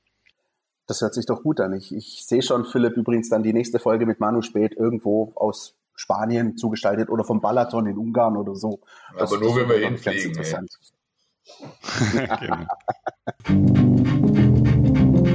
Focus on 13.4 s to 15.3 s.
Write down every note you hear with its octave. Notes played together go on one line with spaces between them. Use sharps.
G1
B2
B2
C4
D3
G#3
E1
D2
D2
C4
C2
F3